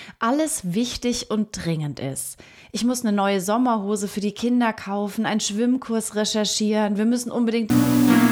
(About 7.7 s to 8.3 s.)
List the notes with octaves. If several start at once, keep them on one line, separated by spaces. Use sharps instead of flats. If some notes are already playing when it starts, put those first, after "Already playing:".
Already playing: B2 F#3 B3 D4
F#3 A#3 E4